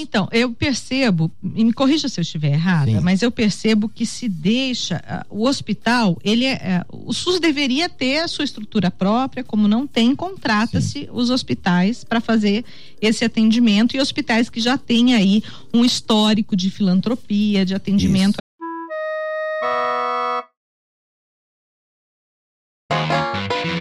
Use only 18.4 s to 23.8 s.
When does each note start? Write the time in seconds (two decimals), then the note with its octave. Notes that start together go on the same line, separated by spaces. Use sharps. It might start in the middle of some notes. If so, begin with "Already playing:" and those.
18.61 E4
18.90 D#5
19.62 B3 E5 C#6
22.91 D#2 F3 G#3 F#4
23.10 A#3 C#4 F4
23.34 G2
23.50 D4 F4 B4
23.64 F2 E3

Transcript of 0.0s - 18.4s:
Então, eu percebo, e me corrija se eu estiver errada, Sim. mas eu percebo que se deixa uh, o hospital, ele é, o SUS deveria ter a sua estrutura própria, como não tem, contrata-se os hospitais para fazer esse atendimento e hospitais que já têm aí um histórico de filantropia, de atendimento Isso.